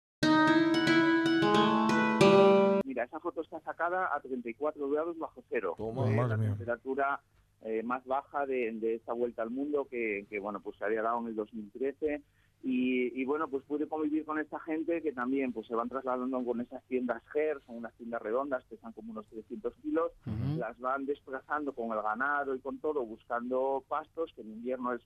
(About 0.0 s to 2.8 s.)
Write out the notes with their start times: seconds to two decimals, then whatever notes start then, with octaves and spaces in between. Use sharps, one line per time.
0.23 D#4
0.47 E4
0.74 F#5
0.87 E4
1.26 F#5
1.42 G#3
1.54 A3
1.89 B4
2.21 G3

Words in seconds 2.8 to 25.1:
Mira, esa foto está sacada a 34 grados bajo cero. Toma. Eh, Madre la mía. temperatura eh, más baja de, de esta vuelta al mundo que, que, bueno, pues se había dado en el 2013. Y, y, bueno, pues pude convivir con esta gente que también pues se van trasladando con esas tiendas GER, son unas tiendas redondas, pesan como unos 300 kilos, las van desplazando con el ganado y con todo, buscando pastos, que en invierno es